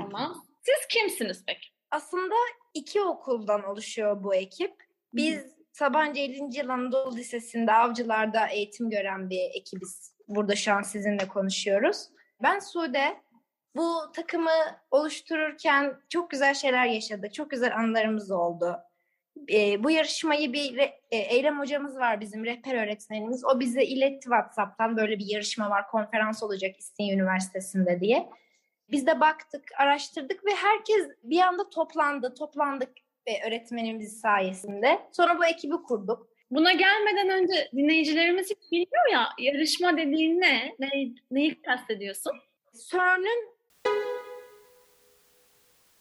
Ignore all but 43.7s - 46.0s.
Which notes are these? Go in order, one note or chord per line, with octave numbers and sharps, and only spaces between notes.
G#4 B4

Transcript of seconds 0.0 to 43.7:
Tamam. Siz kimsiniz peki? Aslında iki okuldan oluşuyor bu ekip. Biz Sabancı 50. Yıl Anadolu Lisesi'nde avcılarda eğitim gören bir ekibiz. Burada şu an sizinle konuşuyoruz. Ben Sude. Bu takımı oluştururken çok güzel şeyler yaşadık. Çok güzel anılarımız oldu. E, bu yarışmayı bir re, e, Eylem hocamız var bizim rehber öğretmenimiz. O bize iletti WhatsApp'tan böyle bir yarışma var, konferans olacak İstinye Üniversitesi'nde diye. Biz de baktık, araştırdık ve herkes bir anda toplandı, toplandık ve öğretmenimiz sayesinde. Sonra bu ekibi kurduk. Buna gelmeden önce dinleyicilerimiz hiç bilmiyor ya yarışma dediğin ne? ne neyi kastediyorsun? CERN'ün